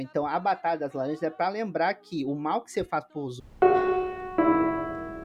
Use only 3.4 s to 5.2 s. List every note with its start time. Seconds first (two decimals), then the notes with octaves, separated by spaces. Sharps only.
3.62 F#4
4.38 E4